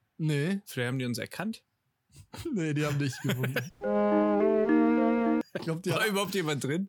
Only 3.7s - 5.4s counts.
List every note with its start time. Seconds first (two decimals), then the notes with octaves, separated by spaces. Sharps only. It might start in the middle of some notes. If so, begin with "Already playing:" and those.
3.84 G#3 C5
4.12 D#4
4.40 A3 G4
4.69 A#3 D#4
4.98 C5
5.26 D#4